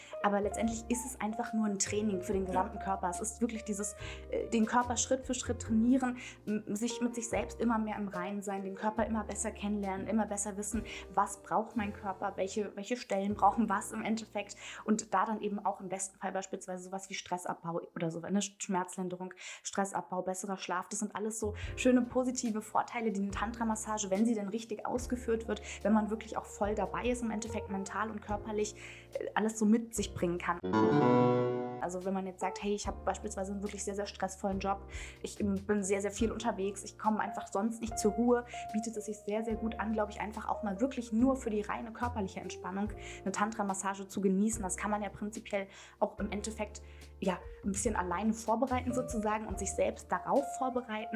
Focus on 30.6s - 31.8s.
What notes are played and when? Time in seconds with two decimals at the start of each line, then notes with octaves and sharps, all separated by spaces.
30.63 F#2
30.73 A2
30.82 F2
30.91 D3
31.00 B2